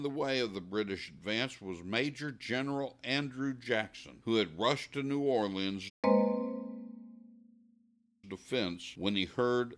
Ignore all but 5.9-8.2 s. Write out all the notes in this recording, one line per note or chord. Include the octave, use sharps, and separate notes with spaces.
G#3 A#3 C4 B4 C5 D#5